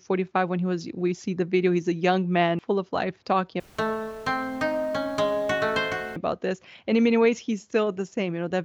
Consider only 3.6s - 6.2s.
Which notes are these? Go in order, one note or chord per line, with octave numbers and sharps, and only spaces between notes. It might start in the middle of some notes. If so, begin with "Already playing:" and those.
A3
C4
D#4
C#4
G#3
F#4
A3
C5
F#4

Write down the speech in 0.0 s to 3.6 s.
45, when he was, we see the video, he's a young man full of life talking